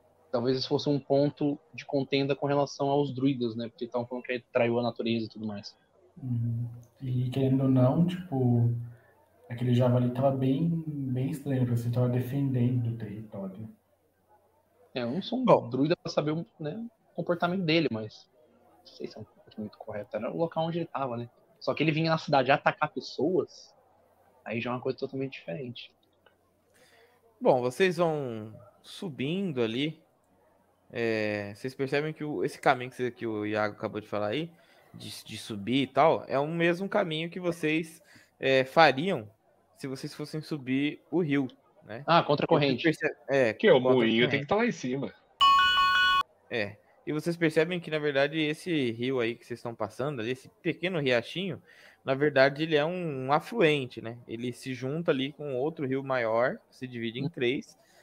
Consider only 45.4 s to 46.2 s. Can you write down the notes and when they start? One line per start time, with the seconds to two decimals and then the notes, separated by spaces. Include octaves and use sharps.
45.41 C#6 F#7
45.59 F#6
45.77 C#6
45.95 F#6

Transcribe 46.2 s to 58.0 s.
É. E vocês percebem que, na verdade, esse rio aí que vocês estão passando, esse pequeno riachinho, na verdade, ele é um, um afluente, né? Ele se junta ali com outro rio maior, se divide em três,